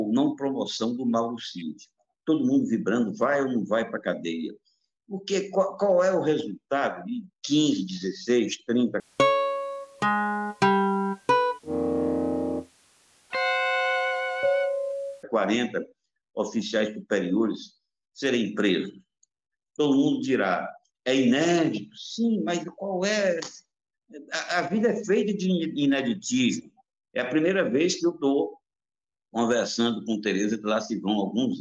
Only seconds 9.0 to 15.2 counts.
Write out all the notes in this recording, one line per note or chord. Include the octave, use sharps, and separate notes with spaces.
C#5
G#3
G3
B4
F2 A#2 D#3
C5 F#5
C#5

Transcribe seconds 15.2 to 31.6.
40 oficiais superiores serem presos? Todo mundo dirá, é inédito? Sim, mas qual é? A, a vida é feita de ineditismo. É a primeira vez que eu dou conversando com Tereza, que lá se vão alguns